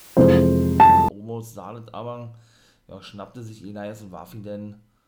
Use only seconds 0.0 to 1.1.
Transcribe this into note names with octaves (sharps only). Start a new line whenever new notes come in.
F2 C3 E3 G#3 C5
A5